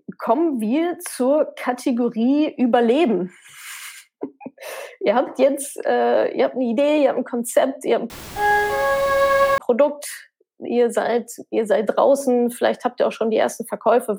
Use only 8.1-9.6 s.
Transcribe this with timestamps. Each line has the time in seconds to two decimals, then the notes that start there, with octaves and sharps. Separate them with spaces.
8.38 G#4
8.74 C#5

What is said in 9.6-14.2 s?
Produkt, ihr seid, ihr seid draußen, vielleicht habt ihr auch schon die ersten Verkäufe.